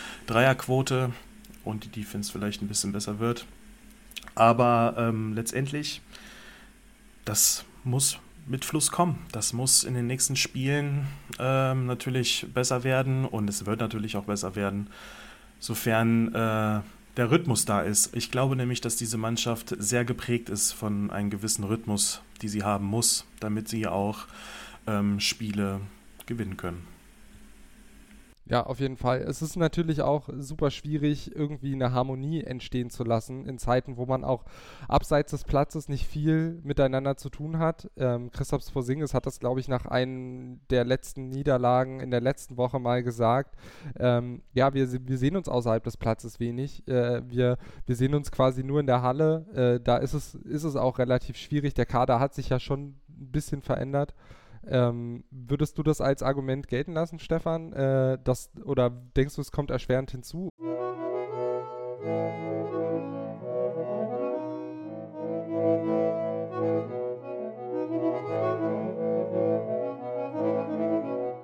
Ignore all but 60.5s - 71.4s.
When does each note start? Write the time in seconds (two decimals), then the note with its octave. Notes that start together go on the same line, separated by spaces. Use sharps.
60.61 B2 E4
60.78 F#4
60.95 B2 E4
61.12 G#4
61.30 B2 A4
61.64 B2
61.99 A2 E3 G#4
62.34 A2 E3
62.61 G#4
62.68 A2 E3 F#4
62.80 E4
62.92 C#4
63.03 A2 E3
63.37 B2 F#3
63.46 E3
63.55 F#3
63.64 G#3
63.73 B2 E3
63.88 G#3
63.96 A3
64.07 B2 B3
64.19 C#4
64.31 D#4
64.42 B2
64.76 A2 E3
65.11 A2 E3 D#4
65.29 E4
65.46 A2 E3 E4
65.63 E4
65.80 A2 E3 E4
66.16 A2 E3
66.50 A2 F#4
66.53 E3
66.61 G#4
66.73 G#4
66.84 B2 B3
67.19 B2 C#4
67.37 A3
67.54 B2 B3
67.72 D#4
67.89 B2 E4
68.00 E4
68.12 G#4
68.24 A2 E3 G#4
68.41 F#4
68.58 A2 E3 E4
68.69 G#3
68.77 E3
68.81 F#3
68.93 A2 E3
69.10 F#3
69.28 A2 E3 F#3
69.45 A3
69.62 B2 A3
69.80 C#4
69.97 B2 B3
70.14 C#4
70.32 A2 E3 D#4
70.43 E4
70.54 C#4
70.66 A2 E3 D#4
70.78 E4
70.89 E4
71.01 B2 C#4
71.18 B3